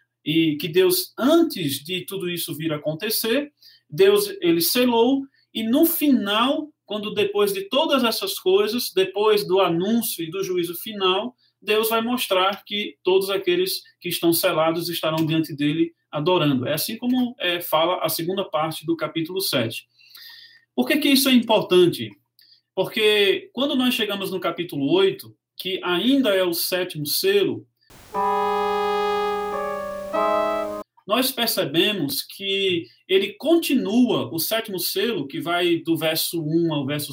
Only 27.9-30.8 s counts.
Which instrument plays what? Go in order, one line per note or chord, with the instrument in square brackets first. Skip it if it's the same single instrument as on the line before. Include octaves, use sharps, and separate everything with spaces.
[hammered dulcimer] G3 [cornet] G#4
[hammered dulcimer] C#5 D5
[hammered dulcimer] G#3 D#4 [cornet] E5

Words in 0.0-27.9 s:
E que Deus, antes de tudo isso vir a acontecer, Deus ele selou, e no final, quando depois de todas essas coisas, depois do anúncio e do juízo final, Deus vai mostrar que todos aqueles que estão selados estarão diante dele adorando. É assim como é, fala a segunda parte do capítulo 7. Por que, que isso é importante? Porque quando nós chegamos no capítulo 8, que ainda é o sétimo selo,